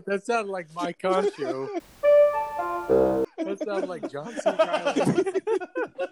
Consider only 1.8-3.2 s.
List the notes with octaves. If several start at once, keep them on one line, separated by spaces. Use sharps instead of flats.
D5
A5
F4
C2